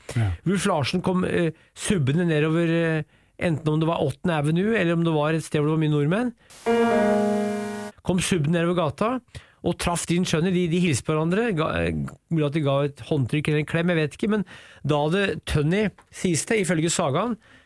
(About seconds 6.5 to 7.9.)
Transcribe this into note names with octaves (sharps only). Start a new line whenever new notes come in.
A#3
A#3
G#3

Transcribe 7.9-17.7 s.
Kom subbende nedover gata og traff din skjønner. De, de hilste på hverandre. Eh, mulig at de ga et håndtrykk eller en klem, jeg vet ikke. Men da hadde Tønny, sies det, ifølge sagaen,